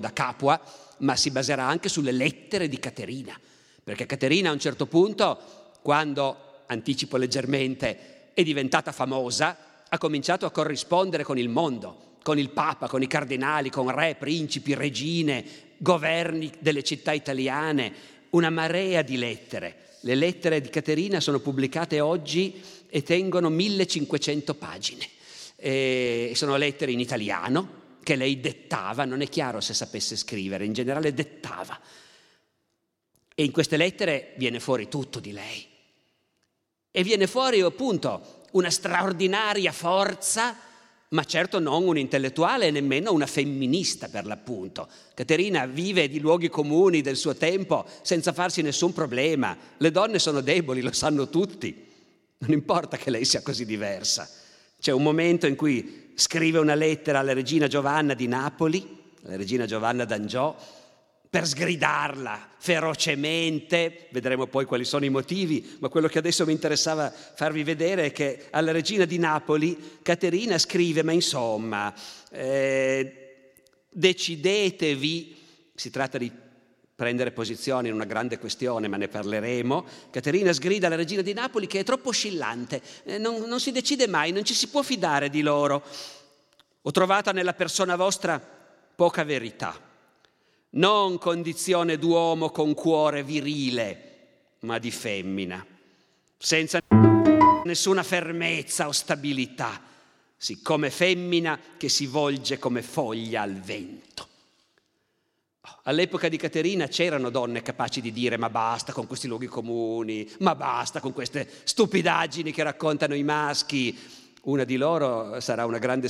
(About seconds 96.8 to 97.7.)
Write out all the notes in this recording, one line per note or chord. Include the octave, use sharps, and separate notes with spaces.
A2
E4
D#4
B5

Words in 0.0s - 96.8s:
da Capua, ma si baserà anche sulle lettere di Caterina. Perché Caterina a un certo punto quando, anticipo leggermente, è diventata famosa, ha cominciato a corrispondere con il mondo, con il Papa, con i cardinali, con re, principi, regine, governi delle città italiane, una marea di lettere. Le lettere di Caterina sono pubblicate oggi e tengono 1500 pagine. E sono lettere in italiano che lei dettava, non è chiaro se sapesse scrivere, in generale dettava. E in queste lettere viene fuori tutto di lei. E viene fuori appunto una straordinaria forza, ma certo non un intellettuale nemmeno una femminista per l'appunto. Caterina vive di luoghi comuni del suo tempo senza farsi nessun problema. Le donne sono deboli, lo sanno tutti. Non importa che lei sia così diversa. C'è un momento in cui scrive una lettera alla regina Giovanna di Napoli, la regina Giovanna d'Angiò, per sgridarla ferocemente, vedremo poi quali sono i motivi, ma quello che adesso mi interessava farvi vedere è che alla regina di Napoli Caterina scrive, ma insomma, eh, decidetevi, si tratta di prendere posizione in una grande questione, ma ne parleremo, Caterina sgrida la regina di Napoli che è troppo oscillante, eh, non, non si decide mai, non ci si può fidare di loro. Ho trovata nella persona vostra poca verità. Non condizione d'uomo con cuore virile, ma di femmina, senza